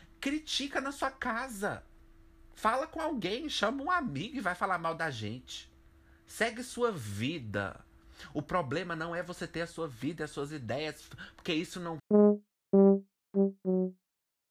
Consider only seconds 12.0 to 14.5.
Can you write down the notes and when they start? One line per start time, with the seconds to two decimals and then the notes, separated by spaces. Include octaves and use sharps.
12.11 G#3
12.73 G3
13.36 G3
13.66 F#3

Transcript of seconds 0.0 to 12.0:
critica na sua casa. Fala com alguém, chama um amigo e vai falar mal da gente. Segue sua vida. O problema não é você ter a sua vida, as suas ideias, porque isso não